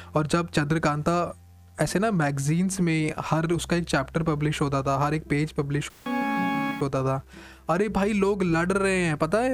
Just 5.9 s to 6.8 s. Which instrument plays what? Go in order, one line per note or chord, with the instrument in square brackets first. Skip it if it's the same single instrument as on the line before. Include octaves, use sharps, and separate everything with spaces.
[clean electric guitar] B3 [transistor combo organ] C#4 G#5
[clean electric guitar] A3
C3 E3 F#3
D#3 A3